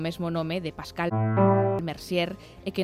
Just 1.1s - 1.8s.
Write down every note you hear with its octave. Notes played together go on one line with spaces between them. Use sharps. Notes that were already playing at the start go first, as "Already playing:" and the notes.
Already playing: A2
G3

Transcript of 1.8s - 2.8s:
Mercier e que